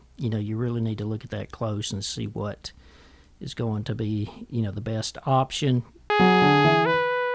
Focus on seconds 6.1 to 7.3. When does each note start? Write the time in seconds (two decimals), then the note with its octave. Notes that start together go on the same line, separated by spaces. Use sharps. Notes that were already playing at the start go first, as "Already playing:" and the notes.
Already playing: G#4
6.19 F#3
6.42 D3
6.65 E3
6.86 B4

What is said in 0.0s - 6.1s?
you know you really need to look at that close and see what is going to be you know the best option.